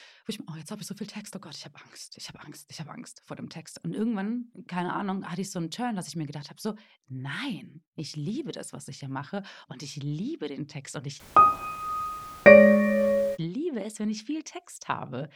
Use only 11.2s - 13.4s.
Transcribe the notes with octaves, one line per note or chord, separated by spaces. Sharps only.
D#6
G#3 C#5 D5 A#6 D7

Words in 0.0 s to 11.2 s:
wo ich mir, oh, jetzt habe ich so viel Text, oh Gott, ich habe Angst, ich habe Angst, ich habe Angst vor dem Text. Und irgendwann, keine Ahnung, hatte ich so einen Turn, dass ich mir gedacht habe, so, nein, ich liebe das, was ich hier mache und ich liebe den Text und ich